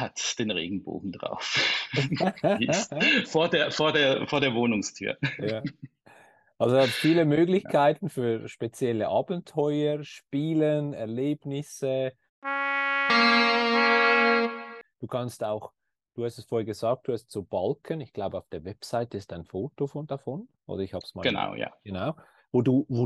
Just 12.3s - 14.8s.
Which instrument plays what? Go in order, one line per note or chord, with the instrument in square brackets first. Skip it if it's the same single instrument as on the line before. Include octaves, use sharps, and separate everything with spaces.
[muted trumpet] C#4
[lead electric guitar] A#3
[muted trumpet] C#4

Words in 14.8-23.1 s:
Du kannst auch Du hast es vorher gesagt, du hast so Balken. Ich glaube, auf der Webseite ist ein Foto von davon. Oder ich habe es mal. Genau, ja. Genau. Wo du, wo